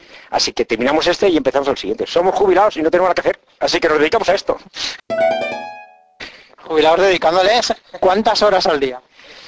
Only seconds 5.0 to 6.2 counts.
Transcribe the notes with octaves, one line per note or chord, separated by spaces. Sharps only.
E5
F#5
G5
D5
G#5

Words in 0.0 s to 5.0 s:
Así que terminamos este y empezamos el siguiente. Somos jubilados y no tenemos nada que hacer, así que nos dedicamos a esto.